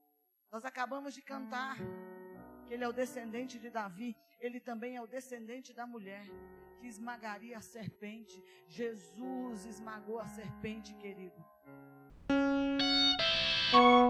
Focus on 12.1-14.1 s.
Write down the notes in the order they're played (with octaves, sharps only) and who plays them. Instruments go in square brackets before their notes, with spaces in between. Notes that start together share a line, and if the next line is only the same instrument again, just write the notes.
[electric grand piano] C#4
[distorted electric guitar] F#5
[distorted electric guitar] E4 C5 [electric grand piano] E5
[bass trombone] B3 [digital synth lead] C#6